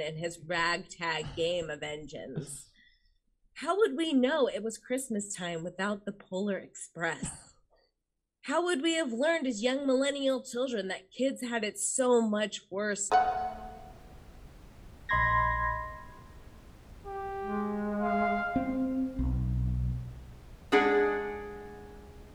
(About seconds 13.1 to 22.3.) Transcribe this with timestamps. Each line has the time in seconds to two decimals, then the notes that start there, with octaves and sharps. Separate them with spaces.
13.12 A3 F5 F#5
15.09 A#1 D#5 B5 C6 G#6 A#6
17.06 G4
17.42 G#3
18.00 F5
18.56 C4
19.19 B1
20.72 G#3 D4 G#4 F#5